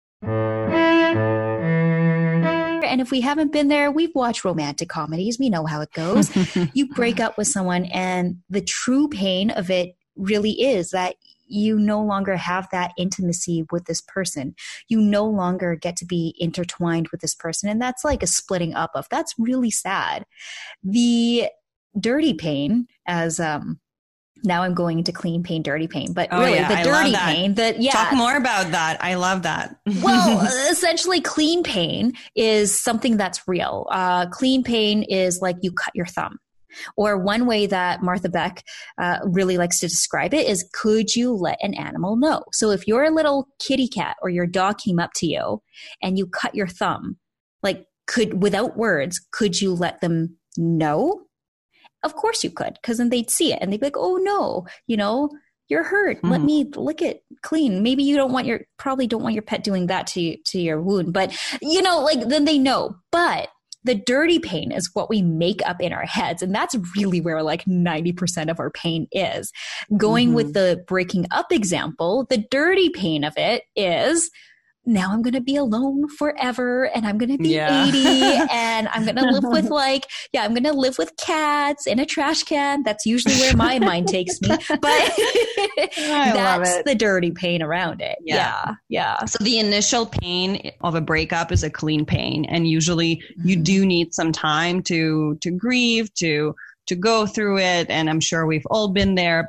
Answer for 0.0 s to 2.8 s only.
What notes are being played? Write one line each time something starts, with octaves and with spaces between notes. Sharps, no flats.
A2
E4
A2
E3
E4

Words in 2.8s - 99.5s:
And if we haven't been there, we've watched romantic comedies. We know how it goes. you break up with someone and the true pain of it really is that you no longer have that intimacy with this person. You no longer get to be intertwined with this person. And that's like a splitting up of that's really sad. The dirty pain as um now I'm going into clean pain, dirty pain, but oh, really yeah, the I dirty pain that, yeah. Talk more about that. I love that. well, essentially clean pain is something that's real. Uh, clean pain is like you cut your thumb. Or one way that Martha Beck uh, really likes to describe it is could you let an animal know? So if your little kitty cat or your dog came up to you and you cut your thumb, like could, without words, could you let them know? Of course you could, because then they'd see it and they'd be like, oh no, you know, you're hurt. Mm-hmm. Let me lick it clean. Maybe you don't want your, probably don't want your pet doing that to, to your wound, but you know, like then they know. But the dirty pain is what we make up in our heads. And that's really where like 90% of our pain is. Going mm-hmm. with the breaking up example, the dirty pain of it is now I'm going to be alone forever and I'm going to be yeah. 80 and I'm going to live with like, yeah, I'm going to live with cats in a trash can. That's usually where my mind takes me. But that's the dirty pain around it. Yeah. yeah. yeah. So the initial pain of a breakup is a clean pain. And usually mm-hmm. you do need some time to, to grieve, to, to go through it. And I'm sure we've all been there.